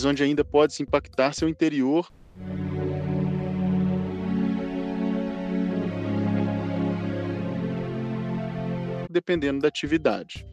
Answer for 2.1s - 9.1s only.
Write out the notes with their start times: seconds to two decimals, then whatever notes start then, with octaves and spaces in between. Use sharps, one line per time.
2.33 F#2 D3 F#3
3.98 F#3 A3 C#4
5.64 G#2 F3 G#3 C#4
7.28 C3 F3 A3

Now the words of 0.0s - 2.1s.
onde ainda pode se impactar seu interior